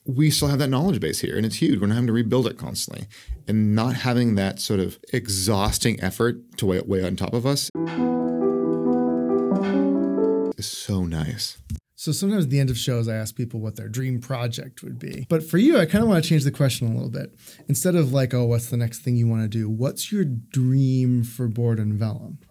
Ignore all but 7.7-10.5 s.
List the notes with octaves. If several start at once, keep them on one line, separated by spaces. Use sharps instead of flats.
E3
B3
E4
G4
E3
B3
E4
G4
G3
C#4
E4
A4